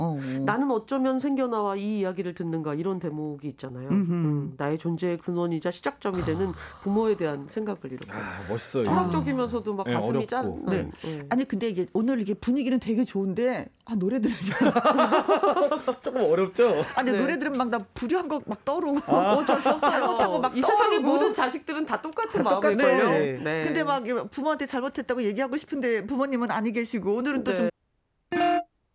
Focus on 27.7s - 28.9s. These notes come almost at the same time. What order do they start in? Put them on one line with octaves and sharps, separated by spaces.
F4 D#4 F5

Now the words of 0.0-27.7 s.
어. 나는 어쩌면 생겨나와 이 이야기를 듣는가 이런 대목이 있잖아요. 음, 나의 존재의 근원이자 시작점이 되는 부모에 대한 생각을 이렇게 아, 멋있어요. 철학적이면서도 막 네, 가슴이 짠. 네. 네. 아니 근데 이게 오늘 이게 분위기는 되게 좋은데 아 노래 들으면 조금 어렵죠? 아 근데 네. 노래 들으면 막 나 불효한 거 막 떠오르고 어쩔 수 없어요. 잘못한 거막 이 세상의. 모든 자식들은 다 똑같은. 마음일걸요. 네. 네. 근데 막 부모한테 잘못했다고 얘기하고 싶은데 부모님은 아니 계시고 오늘은 또좀 네.